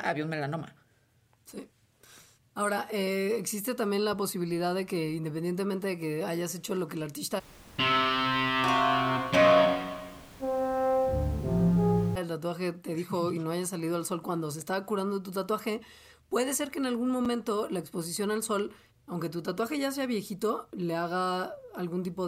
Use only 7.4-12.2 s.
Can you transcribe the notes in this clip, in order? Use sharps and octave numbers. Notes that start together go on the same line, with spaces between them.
C3
F4 F#4
F#2 B2 F4 C#5
C4
G#1 D2
A1 C3 F3
G#4